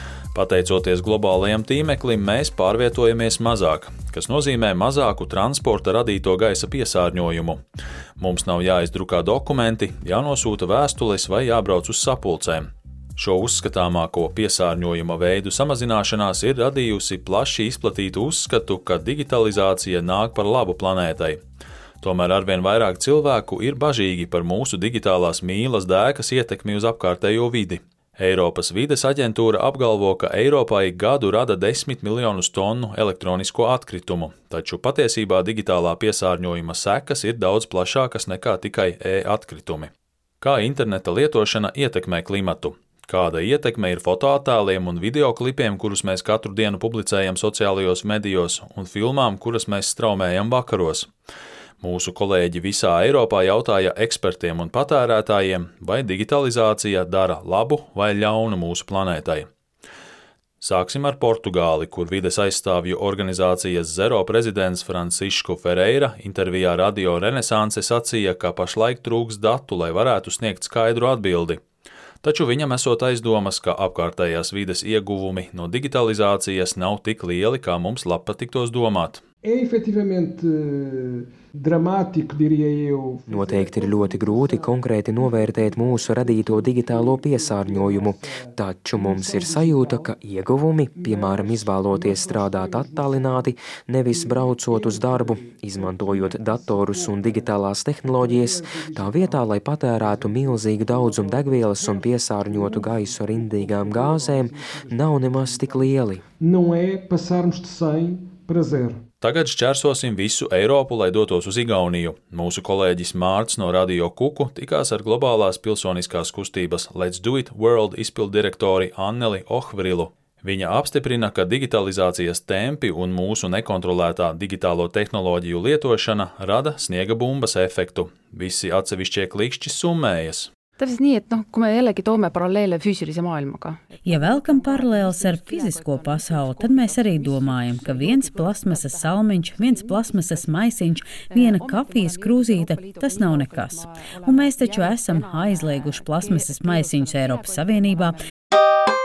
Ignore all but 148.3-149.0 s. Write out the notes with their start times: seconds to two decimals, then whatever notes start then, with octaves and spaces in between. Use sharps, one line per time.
148.52 G4 D#5
148.87 C5